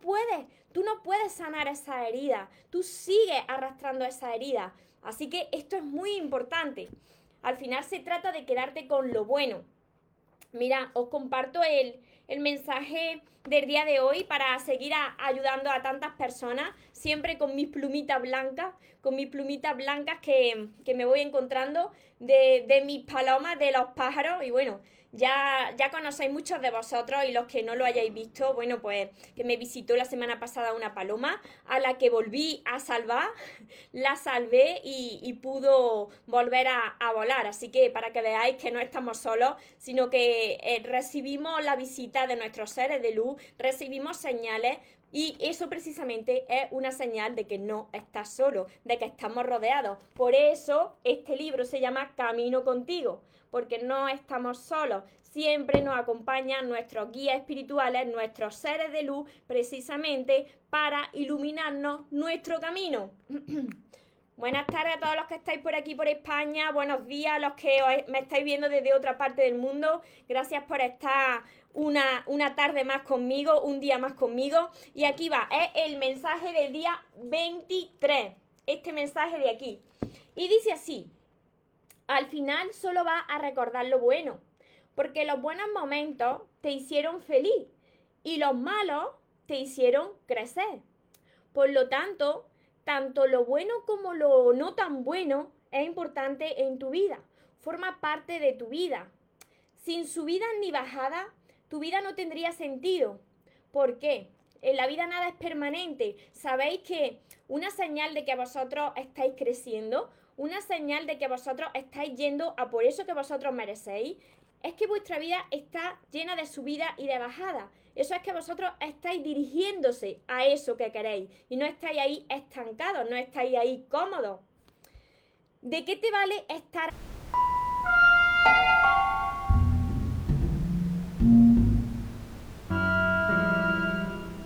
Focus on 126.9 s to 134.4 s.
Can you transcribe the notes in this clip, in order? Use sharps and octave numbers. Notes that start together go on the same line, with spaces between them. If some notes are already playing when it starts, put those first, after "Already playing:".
B5
F5 F6
F#5 A5
G5 C#6
F2 B2
F1 A#1
D3
D#3 F3
B2 A#3
G#1
F#2 E4 F6
F3 G3 G#3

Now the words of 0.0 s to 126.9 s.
puedes, tú no puedes sanar esa herida. Tú sigues arrastrando esa herida. Así que esto es muy importante. Al final se trata de quedarte con lo bueno. Mira, os comparto el, el mensaje del día de hoy para seguir ayudando a tantas personas, siempre con mis plumitas blancas, con mis plumitas blancas que, que me voy encontrando de, de mis palomas, de los pájaros. Y bueno, ya, ya conocéis muchos de vosotros y los que no lo hayáis visto, bueno, pues que me visitó la semana pasada una paloma a la que volví a salvar, la salvé y, pudo volver a, volar. Así que para que veáis que no estamos solos, sino que eh, recibimos la visita de nuestros seres de luz, recibimos señales, y eso precisamente es una señal de que no estás solo, de que estamos rodeados. Por eso este libro se llama Camino contigo, porque no estamos solos. Siempre nos acompañan nuestros guías espirituales, nuestros seres de luz, precisamente para iluminarnos nuestro camino. Buenas tardes a todos los que estáis por aquí, por España. Buenos días a los que me estáis viendo desde otra parte del mundo. Gracias por estar una, una, tarde más conmigo, un día más conmigo. Y aquí va, es el mensaje del día 23. Este mensaje de aquí. Y dice así, al final solo va a recordar lo bueno, porque los buenos momentos te hicieron feliz y los malos te hicieron crecer. Por lo tanto, tanto lo bueno como lo no tan bueno es importante en tu vida, forma parte de tu vida. Sin subida ni bajada, tu vida no tendría sentido. ¿Por qué? En la vida nada es permanente. Sabéis que una señal de que vosotros estáis creciendo, una señal de que vosotros estáis yendo a por eso que vosotros merecéis, es que vuestra vida está llena de subida y de bajada. Eso es que vosotros estáis dirigiéndose a eso que queréis y no estáis ahí estancados, no estáis ahí cómodos. ¿De qué te vale estar